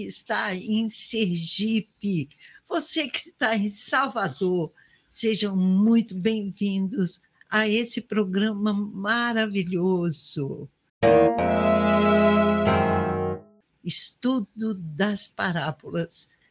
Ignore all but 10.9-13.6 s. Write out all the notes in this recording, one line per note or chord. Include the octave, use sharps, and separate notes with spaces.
E2 D#3 A#3
F2 G#3 E5
F#2 D#3 C4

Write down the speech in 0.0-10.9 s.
está em Sergipe, você que está em Salvador. Sejam muito bem-vindos a esse programa maravilhoso,